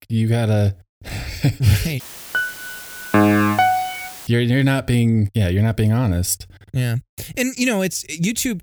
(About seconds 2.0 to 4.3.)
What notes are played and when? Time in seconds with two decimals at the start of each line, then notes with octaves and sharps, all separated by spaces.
2.35 F#6
3.14 G#2
3.59 F#5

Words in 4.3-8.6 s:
you're you're not being yeah you're not being honest. Yeah. And you know, it's YouTube